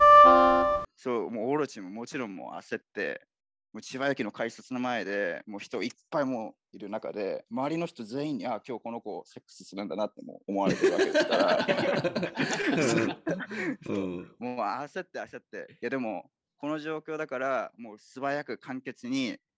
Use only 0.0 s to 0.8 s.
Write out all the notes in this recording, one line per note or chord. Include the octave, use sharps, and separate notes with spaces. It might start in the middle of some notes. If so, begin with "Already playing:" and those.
Already playing: D5
C4 F4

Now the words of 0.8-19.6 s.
そう、もうオロチももちろんもう焦って、もう千葉駅の改札の前でもう人いっぱいもういる中で、周りの人全員に、あ、今日この子セックスするんだなってもう思われてるわけですから、うん。もう焦って焦って、いやでも、この状況だから、もう素早く簡潔に、